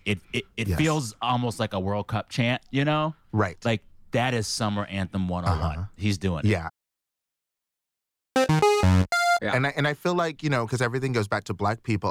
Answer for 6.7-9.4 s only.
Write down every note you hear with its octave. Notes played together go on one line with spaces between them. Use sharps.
C4
D#3
G#4
F#2
F5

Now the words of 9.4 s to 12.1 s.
Yeah. And, I, and I feel like, you know, because everything goes back to black people,